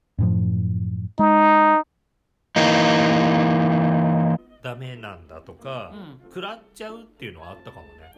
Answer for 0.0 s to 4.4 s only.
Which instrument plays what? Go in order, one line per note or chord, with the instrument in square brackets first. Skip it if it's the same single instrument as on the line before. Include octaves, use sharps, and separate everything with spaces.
[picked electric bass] F#2 A2 F3
[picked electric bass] G#3 [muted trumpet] D#4
[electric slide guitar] E3 A#3 D#4